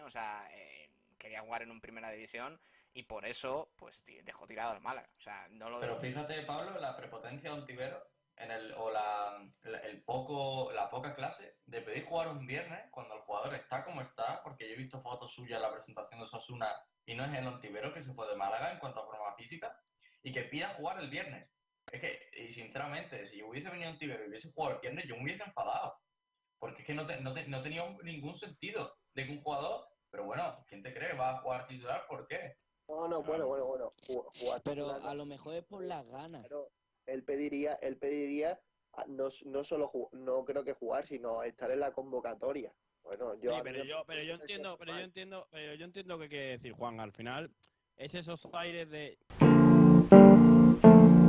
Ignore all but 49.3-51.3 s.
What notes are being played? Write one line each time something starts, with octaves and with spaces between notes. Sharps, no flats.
F2 D3 F3 A#3
F2 D3 F3 G3 A#3
F2 D3 F3 A3 A#3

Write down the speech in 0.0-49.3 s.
O sea, eh, quería jugar en un primera división y por eso, pues, dejó tirado al Málaga. O sea, no lo Pero fíjate, Pablo, la prepotencia de Ontivero en el, o la, la- el poco, la poca clase de pedir jugar un viernes cuando el jugador está como está, porque yo he visto fotos suyas en la presentación de Sosuna y no es el Ontivero que se fue de Málaga en cuanto a forma física, y que pida jugar el viernes. Es que, y sinceramente, si yo hubiese venido Ontivero y hubiese jugado el viernes, yo me hubiese enfadado. Porque es que no, te- no, te- no tenía un- ningún sentido de que un jugador, pero bueno, ¿quién te cree? ¿Va a jugar titular? ¿Por qué? No, no, bueno, bueno, bueno. Jugar Pero titular, a lo mejor es por las ganas. Claro, él pediría, él pediría ah, no, no solo no creo que jugar, sino estar en la convocatoria. Bueno, yo Sí, a pero yo, pero yo entiendo, pero yo entiendo, pero yo entiendo que quiere decir Juan. Al final es esos aires de.